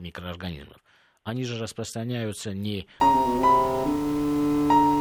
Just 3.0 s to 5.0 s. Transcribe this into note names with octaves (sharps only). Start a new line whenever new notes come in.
C#3 A#5
C3
B2
C3 B5
D3
A#5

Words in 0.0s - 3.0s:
микроорганизмов они же распространяются не